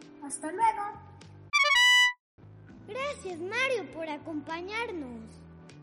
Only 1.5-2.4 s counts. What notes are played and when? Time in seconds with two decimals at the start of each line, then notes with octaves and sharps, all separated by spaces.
1.53 D6
1.59 C#6
1.64 D5
1.70 C#6
1.75 B5